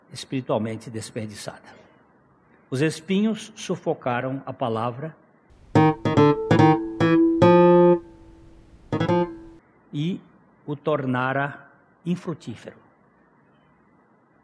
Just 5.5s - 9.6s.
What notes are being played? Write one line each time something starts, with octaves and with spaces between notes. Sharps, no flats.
D#3
D#3
D3
E3
D#3
E3
F3
D#3
E3
F3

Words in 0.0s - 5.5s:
espiritualmente desperdiçada. Os espinhos sufocaram a palavra